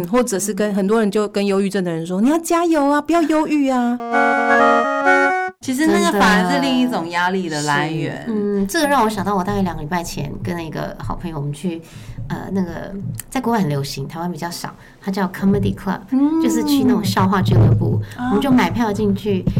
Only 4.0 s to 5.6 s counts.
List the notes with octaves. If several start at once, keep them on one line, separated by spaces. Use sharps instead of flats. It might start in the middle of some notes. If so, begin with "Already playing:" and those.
Already playing: A#3
C#4 F#5
A#3
C#5
C#4 D#5
C#4
F#4 F#5
F#4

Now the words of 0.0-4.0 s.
嗯。或者是跟很多人就跟忧郁症的人说，你要加油啊，不要忧郁啊。